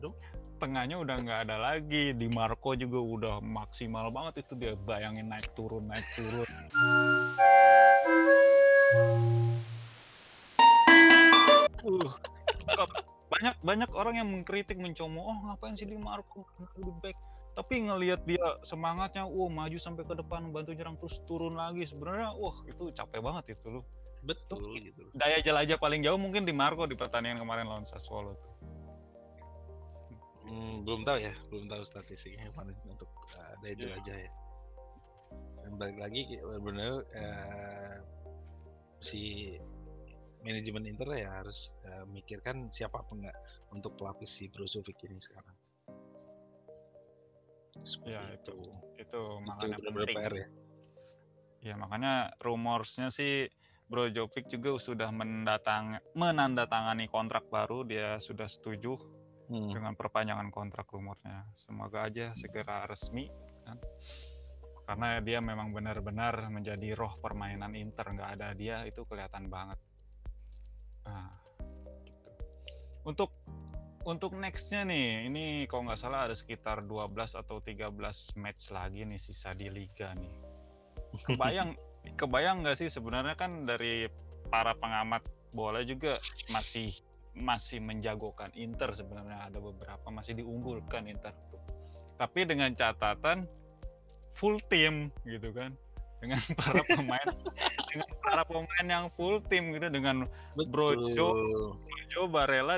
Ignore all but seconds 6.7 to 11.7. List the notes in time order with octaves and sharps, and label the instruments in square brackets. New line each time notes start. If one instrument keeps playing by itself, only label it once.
[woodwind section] B2 D4 F6
C#5 F5 G5
E4 C5
C#5
A#2
[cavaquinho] A#5
E4
E4
D6
D5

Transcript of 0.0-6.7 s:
dong tengahnya udah nggak ada lagi di Marco juga udah maksimal banget itu dia bayangin naik turun naik turun